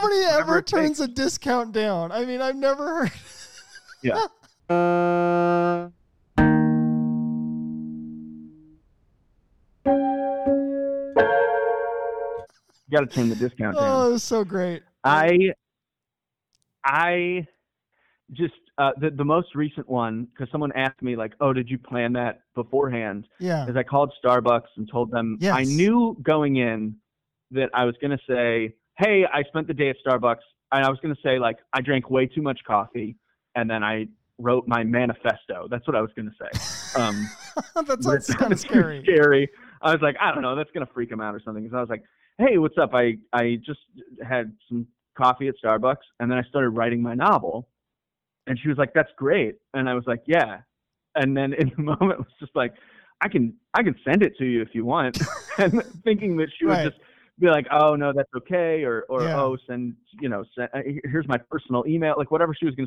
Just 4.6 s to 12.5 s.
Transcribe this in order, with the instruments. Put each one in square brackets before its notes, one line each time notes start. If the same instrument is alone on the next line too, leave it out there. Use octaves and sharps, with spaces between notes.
[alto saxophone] F3
[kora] D#3 [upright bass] A#3
[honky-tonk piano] C#4 G5
C#4
A4 A#4 C#5 F5 G6 G#6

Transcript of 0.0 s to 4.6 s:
Nobody Whatever ever turns a discount down. I mean, I've never heard. Yeah,